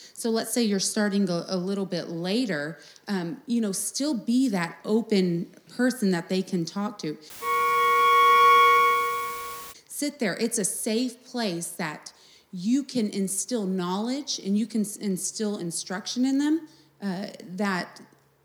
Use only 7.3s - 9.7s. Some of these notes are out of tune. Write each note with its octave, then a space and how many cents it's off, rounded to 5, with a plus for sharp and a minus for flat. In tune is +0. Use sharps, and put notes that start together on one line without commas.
A#4 +35 C#6 +0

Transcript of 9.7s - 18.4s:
Sit there. It's a safe place that you can instill knowledge and you can instill instruction in them uh, that